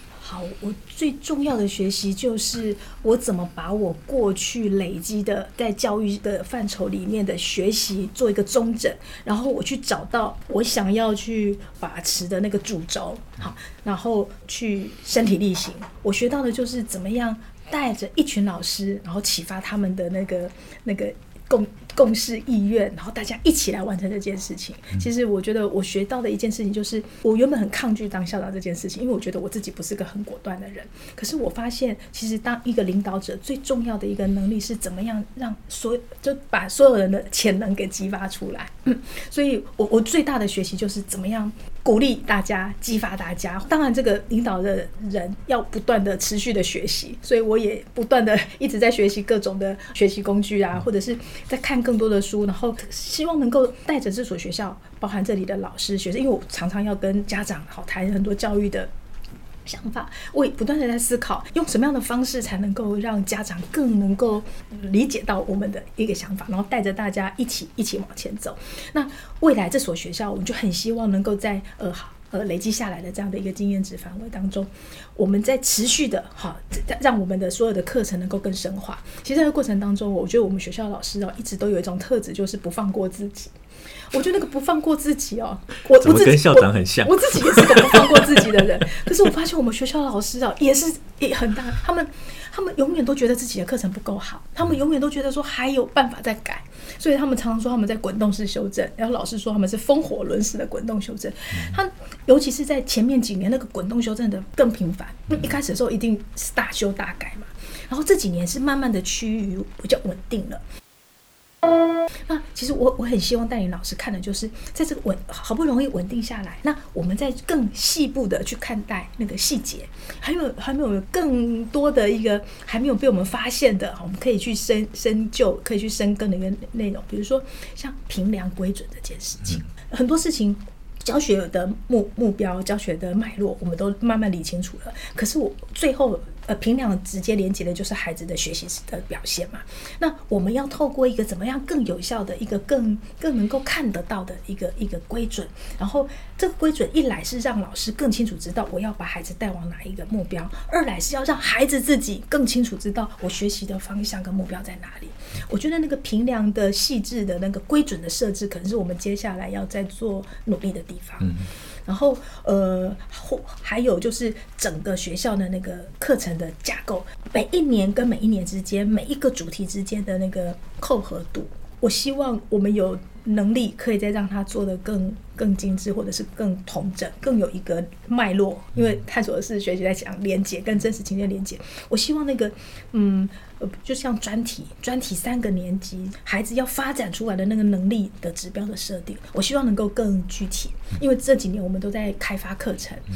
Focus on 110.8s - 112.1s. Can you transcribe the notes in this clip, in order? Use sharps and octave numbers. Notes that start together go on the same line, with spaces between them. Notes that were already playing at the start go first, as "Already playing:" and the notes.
E4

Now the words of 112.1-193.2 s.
那其实我我很希望带领老师看的就是，在这个稳好不容易稳定下来，那我们再更细部的去看待那个细节，还有还没有更多的一个还没有被我们发现的，我们可以去深深究，可以去深耕的一个内容，比如说像评量规准这件事情，很多事情。教学的目目标、教学的脉络，我们都慢慢理清楚了。可是我最后。呃，评量直接连接的就是孩子的学习的表现嘛。那我们要透过一个怎么样更有效的一个更更能够看得到的一个一个规准，然后这个规准一来是让老师更清楚知道我要把孩子带往哪一个目标，二来是要让孩子自己更清楚知道我学习的方向跟目标在哪里。我觉得那个评量的细致的那个规准的设置，可能是我们接下来要再做努力的地方。嗯。然后，呃，或还有就是整个学校的那个课程的架构，每一年跟每一年之间，每一个主题之间的那个扣合度，我希望我们有能力可以再让它做得更更精致，或者是更统整，更有一个脉络。因为探索的是学习在讲连接跟真实情境连接，我希望那个，嗯。就像专题，专题三个年级孩子要发展出来的那个能力的指标的设定，我希望能够更具体。因为这几年我们都在开发课程，